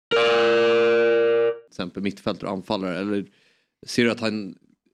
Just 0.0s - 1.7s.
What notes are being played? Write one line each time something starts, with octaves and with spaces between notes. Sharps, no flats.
A#4 D5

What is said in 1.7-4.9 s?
till exempel mittfältare och anfallare. Eller ser du att han